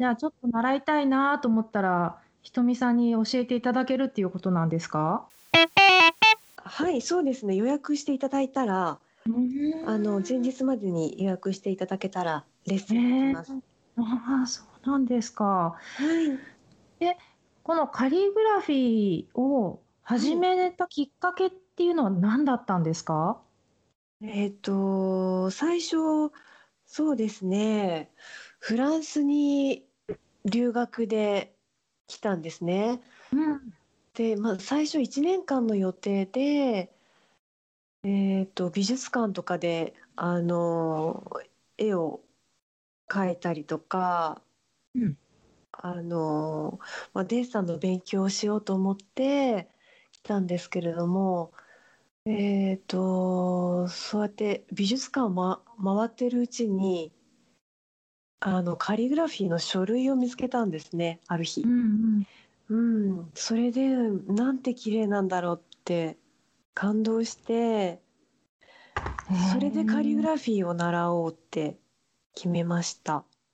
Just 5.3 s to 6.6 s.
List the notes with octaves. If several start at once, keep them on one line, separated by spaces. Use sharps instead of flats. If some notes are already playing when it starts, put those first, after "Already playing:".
E4
G4
F#4
E4
A4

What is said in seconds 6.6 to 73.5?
はい、そうですね。予約していただいたら、あの前日までに予約していただけたらレッスンできます。ああ、そうなんですか。はい。このカリグラフィーを始めたきっかけっていうのは何だったんですか？えっ、と最初そうですね。フランスに留学で来たんですね。うん。で、まあ最初1年間の予定で、えっ、と美術館とかであの絵を描いたりとか、うんあのまあデッサンの勉強をしようと思って来たんですけれども、えっ、とそうやって美術館を、ま、回ってるうちにあのカリグラフィーの書類を見つけたんですねある日う。んうん、それでなんて綺麗なんだろうって感動してうん。それでカリグ。ラフィーを習おうって決めました。